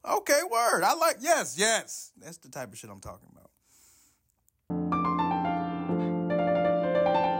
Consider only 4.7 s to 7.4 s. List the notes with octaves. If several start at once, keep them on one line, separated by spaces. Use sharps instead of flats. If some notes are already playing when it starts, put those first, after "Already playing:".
Already playing: F2 D3 A3
D6
C6
A5
G5
F5
G2 F3 A3
D5
F5
D5
F5
D5
C5
D5
G5
A5
G5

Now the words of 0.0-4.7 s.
Okay, word. I like, yes, yes. That's the type of shit I'm talking about.